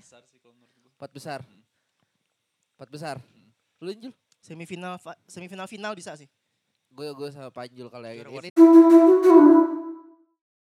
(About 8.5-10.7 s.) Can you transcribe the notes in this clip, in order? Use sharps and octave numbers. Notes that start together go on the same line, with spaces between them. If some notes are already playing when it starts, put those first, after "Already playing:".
E4
E4
E4
F#4
F#4
E4
D4
E4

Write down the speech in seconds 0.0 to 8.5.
Besar sih kalau menurut gue. Empat besar. Empat besar. Lu Jul? semifinal semifinal final bisa sih Gue gue sama Panjul kalau Juara ini.